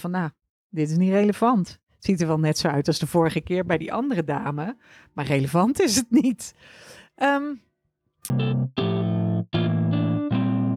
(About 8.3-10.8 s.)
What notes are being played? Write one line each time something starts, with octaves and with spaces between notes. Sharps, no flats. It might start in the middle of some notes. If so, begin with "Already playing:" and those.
Already playing: C3 G3 A#3
A4
A2 F3 A3 C4 G4
A2 E3 A#3 F4
D4
A#2 G3 C4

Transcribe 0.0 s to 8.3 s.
van, nou, dit is niet relevant. Het ziet er wel net zo uit als de vorige keer bij die andere dame. Maar relevant is het niet. Um,